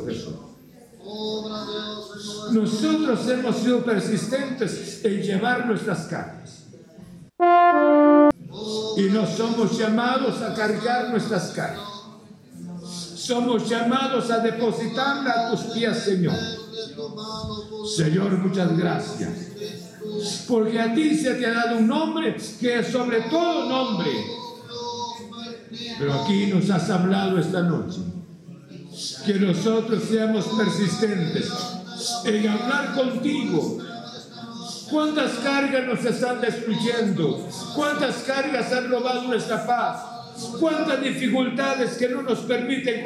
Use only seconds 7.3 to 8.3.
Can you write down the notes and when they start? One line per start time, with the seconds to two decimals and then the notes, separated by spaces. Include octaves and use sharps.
7.40 F4
7.73 D4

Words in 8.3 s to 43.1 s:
Y no somos llamados a cargar nuestras cargas. Somos llamados a depositarla a tus pies, Señor. Señor, muchas gracias. Porque a ti se te ha dado un nombre que es sobre todo nombre. Pero aquí nos has hablado esta noche. Que nosotros seamos persistentes en hablar contigo. ¿Cuántas cargas nos están destruyendo? ¿Cuántas cargas han robado nuestra paz? ¿Cuántas dificultades que no nos permiten